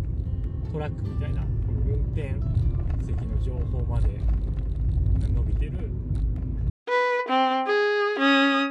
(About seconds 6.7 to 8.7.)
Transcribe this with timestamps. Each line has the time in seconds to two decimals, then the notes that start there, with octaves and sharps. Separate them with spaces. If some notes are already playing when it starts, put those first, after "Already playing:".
6.89 B4
7.29 C4
7.67 G#4
8.19 C#4 D#6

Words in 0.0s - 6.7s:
トラックみたいな運転席の情報まで伸びてる